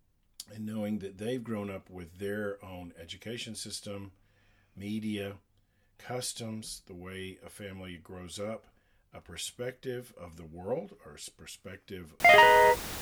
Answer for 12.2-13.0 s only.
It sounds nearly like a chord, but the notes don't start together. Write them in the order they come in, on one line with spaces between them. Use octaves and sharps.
F5 D#5 G#4 A#5 B4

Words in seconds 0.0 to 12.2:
and knowing that they've grown up with their own education system, media, customs, the way a family grows up, a perspective of the world or a perspective